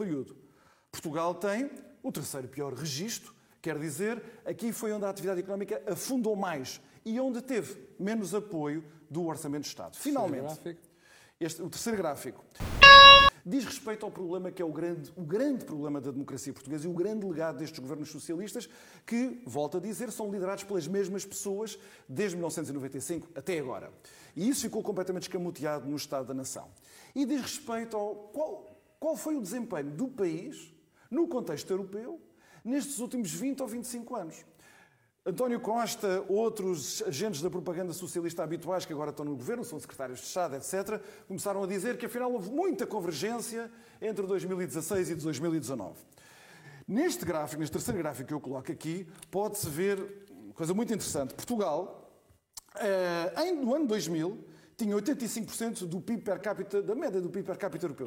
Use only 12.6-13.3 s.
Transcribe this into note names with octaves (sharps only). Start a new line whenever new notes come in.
C#5